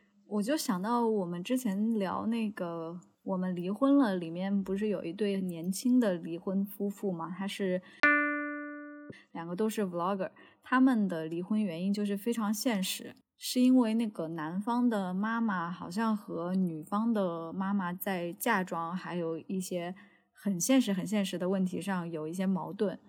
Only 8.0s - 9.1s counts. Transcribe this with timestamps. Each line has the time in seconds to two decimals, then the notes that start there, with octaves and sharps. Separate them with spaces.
8.03 D4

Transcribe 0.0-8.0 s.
我就想到我们之前聊那个《我们离婚了》里面不是有一对年轻的离婚夫妇嘛？他是